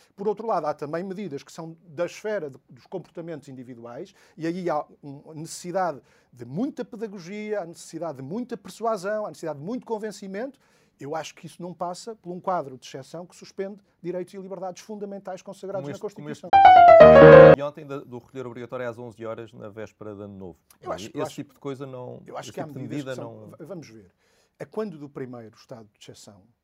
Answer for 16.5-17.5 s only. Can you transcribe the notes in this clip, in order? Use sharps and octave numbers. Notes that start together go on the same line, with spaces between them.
G5
F#5
F5
E5
D#2 D#5
C#5
D#3
C#5
C5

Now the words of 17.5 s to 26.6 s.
Como este de ontem, do recolher obrigatório às 11 horas na véspera de Ano Novo. Eu acho, Esse eu acho, tipo de coisa não... Eu acho que há tipo medidas são, não... Vamos ver. A quando do primeiro estado de exceção